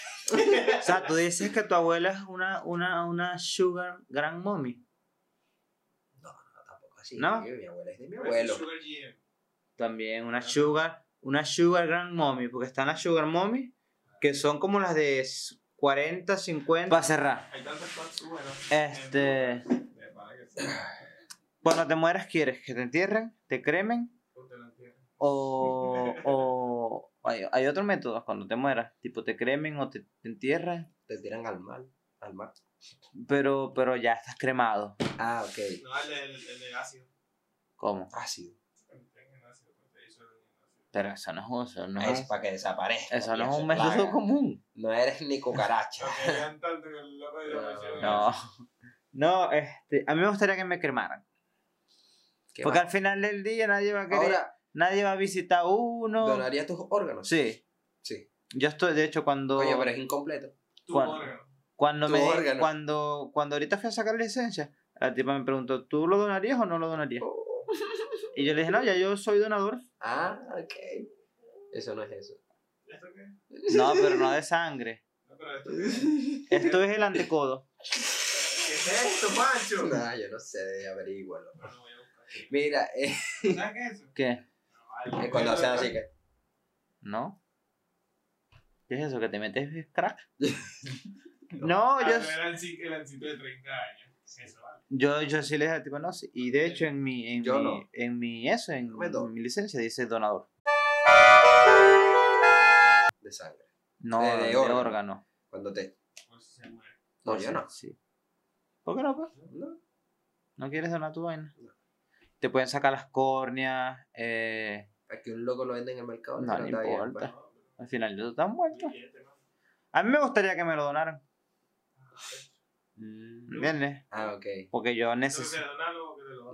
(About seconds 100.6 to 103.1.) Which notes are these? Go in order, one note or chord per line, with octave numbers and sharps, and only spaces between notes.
D5 A5
D5 D#5 F5 F#5 B5 D6
B4 D#5 F#5 E6 F#6
G4 A4 B5
B4
F5 G#5 A5